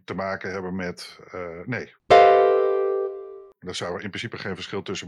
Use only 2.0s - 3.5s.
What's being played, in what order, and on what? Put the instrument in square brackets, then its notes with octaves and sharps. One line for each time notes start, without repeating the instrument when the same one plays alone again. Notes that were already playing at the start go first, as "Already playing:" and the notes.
[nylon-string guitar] G4 A4 B4 C5 D#5 F5